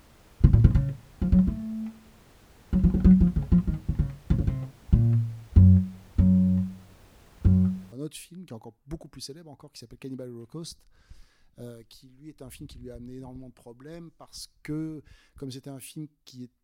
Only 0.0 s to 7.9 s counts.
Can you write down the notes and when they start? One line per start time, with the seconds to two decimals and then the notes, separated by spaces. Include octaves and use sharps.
0.44 C3
0.53 A#2
0.64 C3
0.75 C#3
1.22 F3
1.32 F#3
1.47 A3
2.73 F#3
2.84 F3
2.94 F#3
3.04 F#3
3.21 F3
3.36 C#3
3.52 F3
3.67 D#3
3.89 C#3
3.99 C#3
4.30 C3
4.38 C#3
4.47 C3
4.93 A#2
5.56 F#2
6.18 F#2
7.45 F#2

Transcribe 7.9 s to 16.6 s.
un autre film qui est encore beaucoup plus célèbre encore, qui s'appelle Cannibal Holocaust, euh, qui lui est un film qui lui a amené énormément de problèmes parce que, comme c'était un film qui,